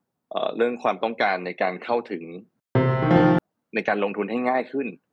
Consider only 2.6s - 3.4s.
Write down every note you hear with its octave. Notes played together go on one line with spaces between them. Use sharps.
C3
D#3
F3
D#3